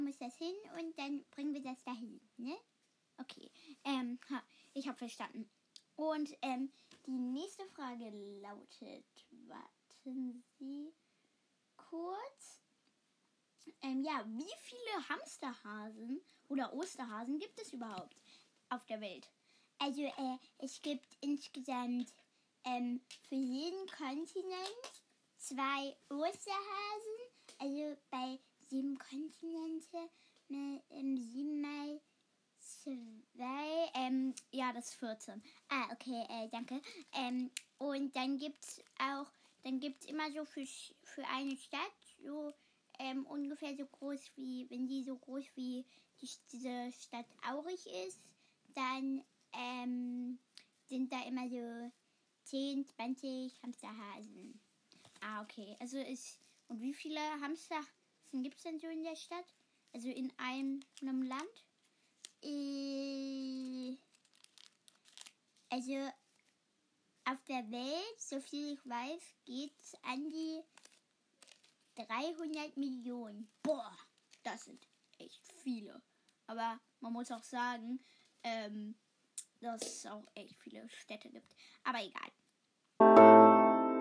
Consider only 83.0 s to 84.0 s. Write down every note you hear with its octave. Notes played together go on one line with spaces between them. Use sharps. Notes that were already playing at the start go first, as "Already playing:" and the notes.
Already playing: A3 C4 D#4 G4
A2 A4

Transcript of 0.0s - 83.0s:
muss das hin und dann bringen wir das dahin, ne? Okay, ähm, ha, ich habe verstanden. Und ähm, die nächste Frage lautet, warten Sie kurz. Ähm, ja, wie viele Hamsterhasen oder Osterhasen gibt es überhaupt auf der Welt? Also äh, es gibt insgesamt ähm, für jeden Kontinent zwei Osterhasen. Also bei sieben Kontinente ähm, sieben mal zwei. Ähm, ja, das ist 14. Ah, okay, äh, danke. Ähm, und dann gibt's auch, dann gibt's immer so für, für eine Stadt so ähm, ungefähr so groß wie, wenn die so groß wie die, diese Stadt Aurich ist, dann ähm, sind da immer so 10, 20 Hamsterhasen. Ah, okay. Also ist. Und wie viele Hamsterhasen gibt es denn so in der Stadt? Also in einem, einem Land? Äh, also auf der Welt, so viel ich weiß, geht es an die 300 Millionen. Boah, das sind echt viele. Aber man muss auch sagen, ähm, dass es auch echt viele Städte gibt. Aber egal.